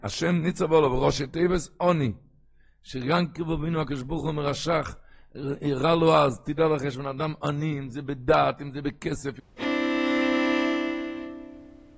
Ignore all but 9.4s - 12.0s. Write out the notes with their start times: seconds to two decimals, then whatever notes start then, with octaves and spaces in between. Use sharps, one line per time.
9.59 C4 D4 E4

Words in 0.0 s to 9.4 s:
השם ניצוב אולוב, ראש תיבויס, עוני. שגם כבובינו הקדוש ברוך הוא הראה לו אז, תדע לך, יש בן אדם עני, אם זה בדעת, אם זה בכסף,